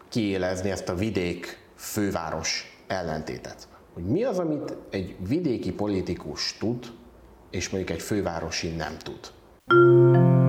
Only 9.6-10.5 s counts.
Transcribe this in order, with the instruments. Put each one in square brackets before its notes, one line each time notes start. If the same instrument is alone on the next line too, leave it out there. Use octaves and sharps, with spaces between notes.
[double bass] C3 [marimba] F4
[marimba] F3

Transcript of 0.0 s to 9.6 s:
kiélezni ezt a vidék főváros ellentétet. Hogy mi az, amit egy vidéki politikus tud, és mondjuk egy fővárosi nem tud.